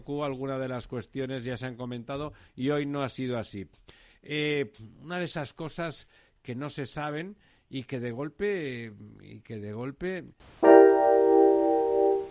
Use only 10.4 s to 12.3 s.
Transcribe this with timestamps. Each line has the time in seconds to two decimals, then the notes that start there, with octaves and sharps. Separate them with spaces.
10.63 E4 G4 A#4 D5 G5 A#5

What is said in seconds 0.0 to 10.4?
Quo alguna de las cuestiones ya se han comentado y hoy no ha sido así. Eh, una de esas cosas que no se saben y que de golpe y que de golpe